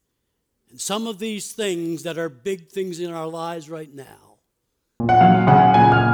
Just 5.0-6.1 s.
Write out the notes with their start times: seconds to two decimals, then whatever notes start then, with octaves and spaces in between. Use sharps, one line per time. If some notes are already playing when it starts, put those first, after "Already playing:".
Already playing: A#2
5.09 F#5
5.21 F#3 F5
5.47 C#3 F#5
5.74 A#2 G#5
5.92 F6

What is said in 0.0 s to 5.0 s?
And some of these things that are big things in our lives right now,